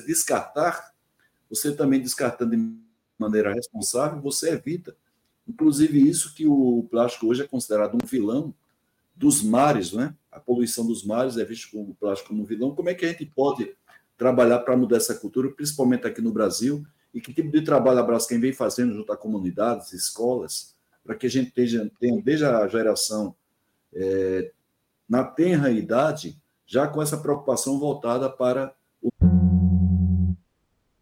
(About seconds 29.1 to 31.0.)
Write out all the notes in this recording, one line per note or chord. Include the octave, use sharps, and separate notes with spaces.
F2 F3 F#3